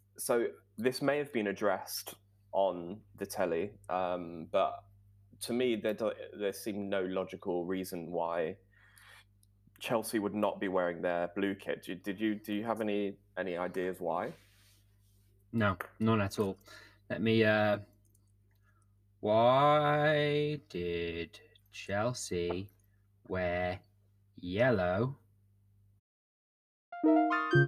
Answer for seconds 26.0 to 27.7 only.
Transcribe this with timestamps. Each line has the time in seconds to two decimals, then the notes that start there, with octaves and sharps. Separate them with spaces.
26.92 F5
27.03 D#4 A#4 E5
27.16 F5
27.30 C6 C#6 D#6 F6 A6
27.51 C#3 F4 G6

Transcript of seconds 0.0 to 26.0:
so this may have been addressed on the telly, um, but to me, there, there seemed no logical reason why Chelsea would not be wearing their blue kit. Did, did you do you have any any ideas why? No, none at all. Let me. uh Why did Chelsea wear yellow